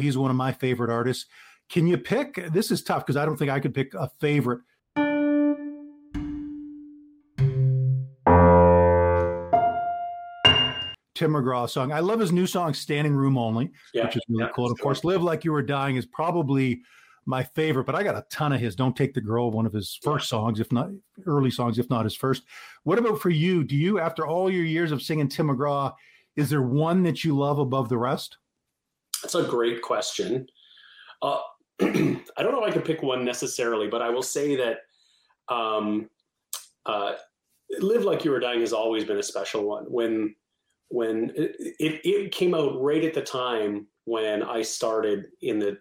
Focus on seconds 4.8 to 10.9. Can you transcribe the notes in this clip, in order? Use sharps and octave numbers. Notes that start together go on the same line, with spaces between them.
D4
D4
C3
F2
F5
F7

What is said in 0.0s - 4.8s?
He's one of my favorite artists. Can you pick? This is tough because I don't think I could pick a favorite